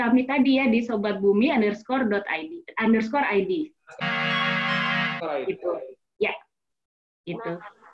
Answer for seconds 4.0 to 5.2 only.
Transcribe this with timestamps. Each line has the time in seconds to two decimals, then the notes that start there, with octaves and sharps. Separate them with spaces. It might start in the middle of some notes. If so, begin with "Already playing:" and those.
Already playing: D#3 F#3 A#3
4.29 C#6
4.68 C6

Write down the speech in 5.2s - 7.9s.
Itu, ya, itu. Nah,